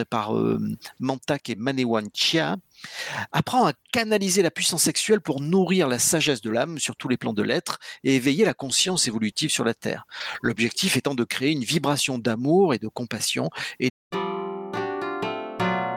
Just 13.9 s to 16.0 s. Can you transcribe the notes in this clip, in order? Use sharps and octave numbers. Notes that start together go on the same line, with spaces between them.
F3 G3 C4 D5
D4 F#4 G4
F4
A3 C4
B2 F#3 F4 D5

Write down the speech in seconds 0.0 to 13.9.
par euh, Mantak et Manewan Chia apprend à canaliser la puissance sexuelle pour nourrir la sagesse de l'âme sur tous les plans de l'être et éveiller la conscience évolutive sur la Terre. L'objectif étant de créer une vibration d'amour et de compassion et